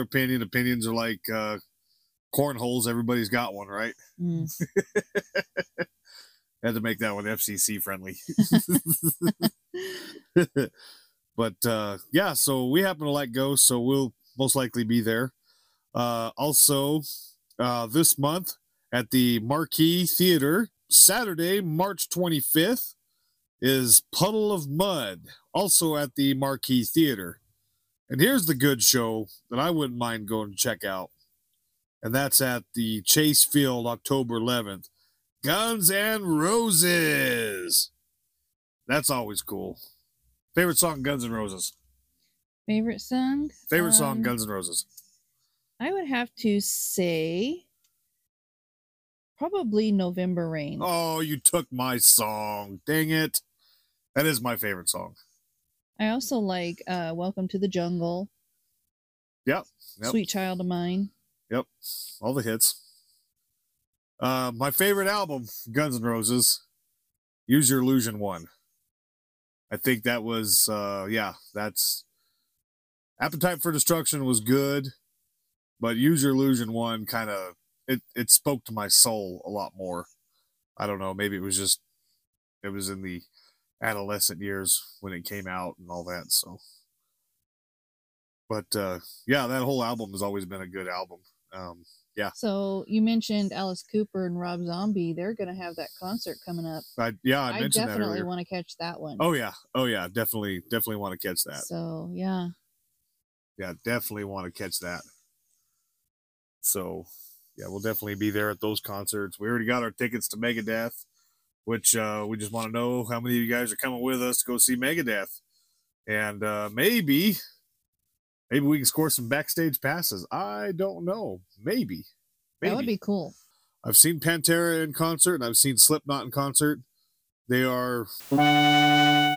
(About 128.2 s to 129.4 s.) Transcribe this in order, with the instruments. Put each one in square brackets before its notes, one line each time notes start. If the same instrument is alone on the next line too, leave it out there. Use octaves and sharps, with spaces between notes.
[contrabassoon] C#3
[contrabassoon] D3 [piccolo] F#5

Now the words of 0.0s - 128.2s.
opinion opinions are like uh, cornholes. Everybody's got one, right? Mm. Had to make that one FCC friendly. but uh, yeah, so we happen to like Ghost, so we'll most likely be there. Uh, also, uh, this month at the Marquee Theater, Saturday, March 25th, is Puddle of Mudd, also at the Marquee Theater. And here's the good show that I wouldn't mind going to check out. And that's at the Chase Field, October 11th. Guns and Roses. That's always cool. Favorite song, Guns and Roses. Favorite song? Favorite song, Um, Guns and Roses. I would have to say probably November Rain. Oh, you took my song. Dang it. That is my favorite song. I also like uh, Welcome to the Jungle, Yep. Yep. Sweet Child of Mine. Yep. All the hits. Uh, my favorite album, Guns N' Roses, Use Your Illusion 1. I think that was, uh, yeah, that's. Appetite for Destruction was good, but Use Your Illusion 1 kind of, it, it spoke to my soul a lot more. I don't know. Maybe it was just, it was in the adolescent years when it came out and all that. So, but, uh, yeah, that whole album has always been a good album. Um, yeah. So you mentioned Alice Cooper and Rob Zombie. They're going to have that concert coming up. I, yeah, I I, definitely want to catch that one. Oh yeah, oh yeah, definitely, definitely want to catch that. So yeah, Yeah, definitely want to catch that. So, yeah, we'll definitely be there at those concerts. We already got our tickets to Megadeth, which uh, we just want to know how many of you guys are coming with us to go see Megadeth, and uh, maybe, maybe we can score some backstage passes. I don't know. Maybe, maybe. that would be cool. I've seen Pantera in concert and I've seen Slipknot in concert. They are